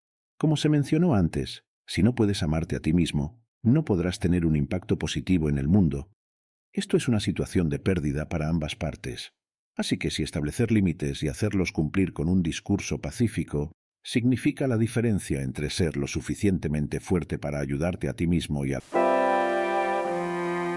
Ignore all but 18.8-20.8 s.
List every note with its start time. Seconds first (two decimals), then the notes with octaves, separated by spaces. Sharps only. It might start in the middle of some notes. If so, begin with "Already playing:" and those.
18.94 G3 C4 F4 B4 E5
20.10 F3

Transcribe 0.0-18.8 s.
Como se mencionó antes, si no puedes amarte a ti mismo, no podrás tener un impacto positivo en el mundo. Esto es una situación de pérdida para ambas partes. Así que si establecer límites y hacerlos cumplir con un discurso pacífico significa la diferencia entre ser lo suficientemente fuerte para ayudarte a ti mismo y a